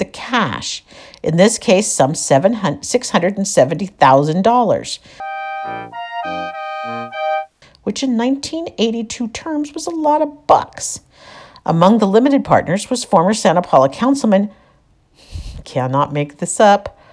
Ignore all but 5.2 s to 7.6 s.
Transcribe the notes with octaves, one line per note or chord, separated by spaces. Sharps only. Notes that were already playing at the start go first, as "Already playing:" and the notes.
Already playing: D#5 G5
A#1 A#2 G3
F5 A#5
F2 F3 D#4 D#5 G5
D#5 G5
A#2 A#3 F4
D#5 G5